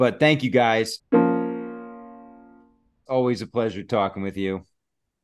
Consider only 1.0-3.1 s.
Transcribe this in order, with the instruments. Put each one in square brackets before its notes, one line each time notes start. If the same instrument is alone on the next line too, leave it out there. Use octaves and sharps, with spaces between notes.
[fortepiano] F3 A#3 C#4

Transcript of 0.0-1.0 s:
But thank you guys.